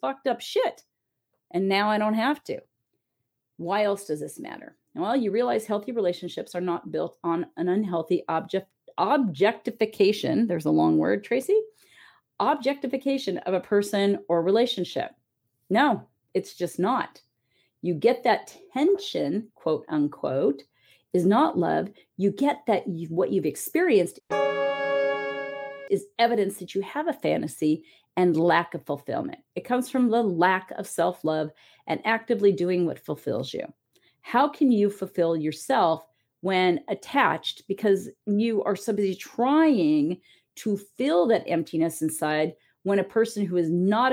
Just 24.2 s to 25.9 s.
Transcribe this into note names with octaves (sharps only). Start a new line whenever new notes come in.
C#4 G#4 C#5 D5 G#5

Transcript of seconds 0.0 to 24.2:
fucked up shit. And now I don't have to. Why else does this matter? Well, you realize healthy relationships are not built on an unhealthy object objectification, there's a long word, Tracy, objectification of a person or relationship. No, it's just not. You get that tension, quote unquote, is not love. You get that you, what you've experienced